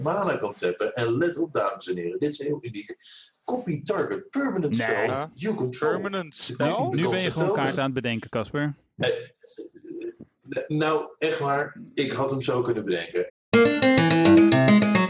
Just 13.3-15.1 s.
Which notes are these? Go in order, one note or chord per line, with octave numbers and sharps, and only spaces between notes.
A#3
D4
C4
E3
E3
G2
G#3
C3
G#3
G#3
F#3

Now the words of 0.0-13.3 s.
mana kan tappen. En let op, dames en heren, dit is heel uniek. Copy target permanent Nee. spell you control. permanent Nu- spel? Nu ben je gewoon kaart aan het bedenken, Casper. Eh, Nou, echt waar. Ik had hem zo kunnen bedenken.